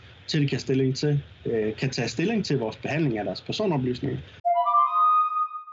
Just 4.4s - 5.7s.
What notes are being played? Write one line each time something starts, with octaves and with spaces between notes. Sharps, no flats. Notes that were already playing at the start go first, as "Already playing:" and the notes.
F5
B5
D6
C6
D#6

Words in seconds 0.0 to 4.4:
til de kan, stilling til, øh, kan tage stilling til vores behandling af deres personoplysninger,